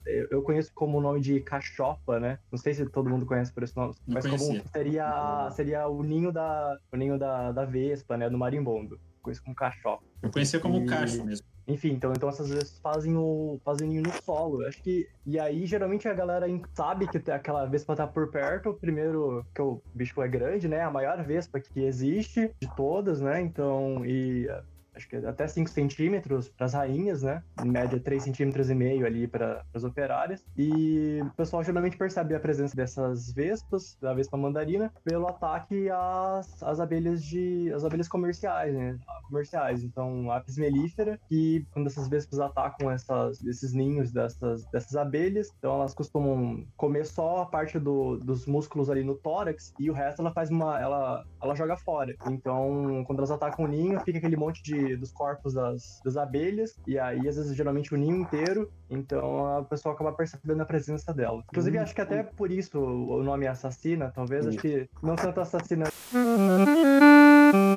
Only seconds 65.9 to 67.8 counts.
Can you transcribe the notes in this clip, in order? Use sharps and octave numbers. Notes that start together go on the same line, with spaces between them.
B3
A#3
G3
F#3
G3
D4
E4
C#4
D4
G3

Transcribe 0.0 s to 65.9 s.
Eu conheço como o nome de cachopa, né? Não sei se todo mundo conhece por esse nome, não mas conhecia. como seria, seria o ninho da o ninho da, da vespa, né? Do marimbondo. Conheço como cachopa. Eu conhecia como e... cacho mesmo. Enfim, então, então essas vezes fazem o fazem ninho no solo. Eu acho que e aí geralmente a galera sabe que aquela vespa tá por perto, primeiro que o bicho é grande, né? A maior vespa que existe de todas, né? Então, e acho que até 5 centímetros para as rainhas, né? Em média 3 centímetros e meio ali para as operárias. E o pessoal geralmente percebe a presença dessas vespas, da vespa mandarina, pelo ataque às, às abelhas de as abelhas comerciais, né? Comerciais. Então, a apis mellifera, que quando essas vespas atacam essas, esses ninhos dessas, dessas abelhas, então elas costumam comer só a parte do, dos músculos ali no tórax e o resto ela faz uma ela ela joga fora. Então, quando elas atacam o ninho, fica aquele monte de dos corpos das, das abelhas, e aí, às vezes, geralmente o ninho inteiro, então a pessoa acaba percebendo a presença dela. Inclusive, hum. acho que até por isso o nome é assassina, talvez, acho que não tanto assassina